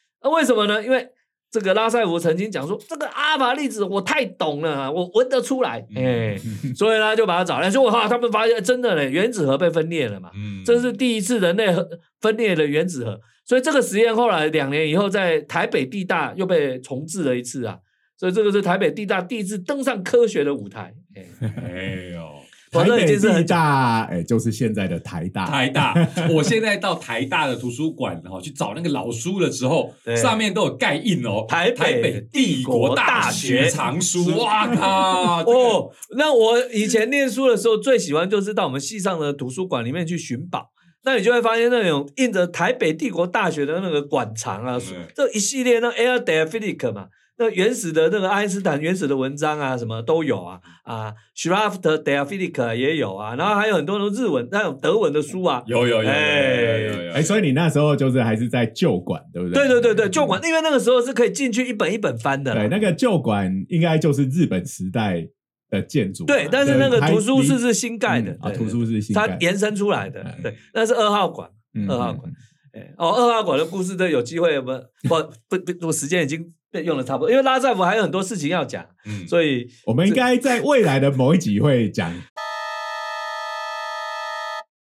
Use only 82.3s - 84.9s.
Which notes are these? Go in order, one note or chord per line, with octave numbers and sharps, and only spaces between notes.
D#5 E5 A5 A#5